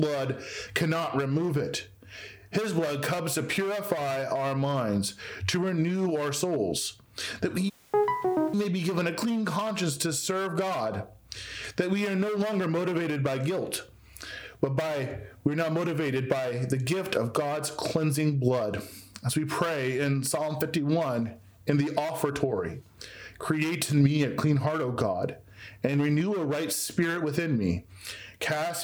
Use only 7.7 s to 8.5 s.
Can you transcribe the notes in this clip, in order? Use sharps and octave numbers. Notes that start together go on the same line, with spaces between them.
G#4
B5
F#4
D#4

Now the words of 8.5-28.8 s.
may be given a clean conscience to serve God, that we are no longer motivated by guilt, but by we're now motivated by the gift of God's cleansing blood. As we pray in Psalm 51, in the offertory. Create in me a clean heart, O God, and renew a right spirit within me. Cast